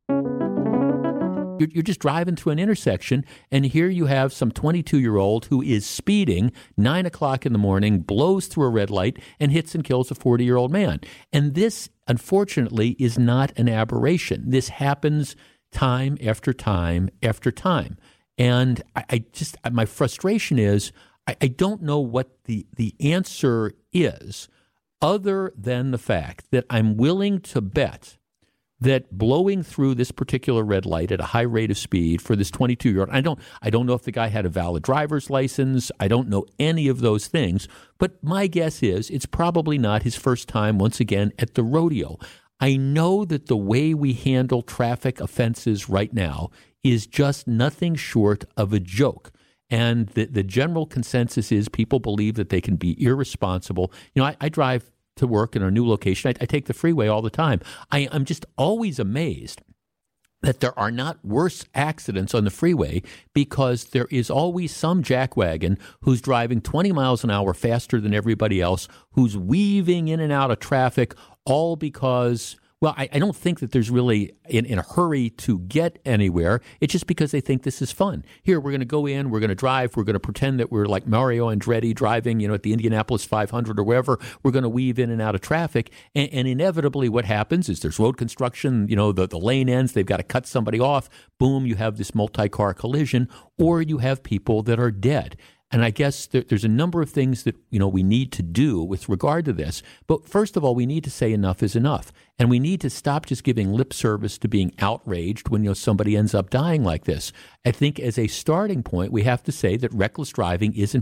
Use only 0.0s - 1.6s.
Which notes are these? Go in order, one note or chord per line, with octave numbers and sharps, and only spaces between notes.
C#3 C#4
B3
G3 E4
C#3 D4
A3
C#3 B3
C#4
B3 D4
C#4 E4
D4
F#3 E4
F#3 D4